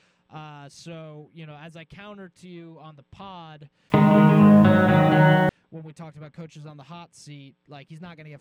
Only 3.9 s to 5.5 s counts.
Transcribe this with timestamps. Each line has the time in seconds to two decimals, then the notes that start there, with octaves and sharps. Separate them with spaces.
3.94 D#3 G#3
4.11 G#3
4.18 D#3
4.29 G#3
4.41 G#2
4.65 G#2 F#3
4.88 D#3 F#3
5.12 D#3 F#3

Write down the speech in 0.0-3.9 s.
Uh, so you know, as I countered to you on the pod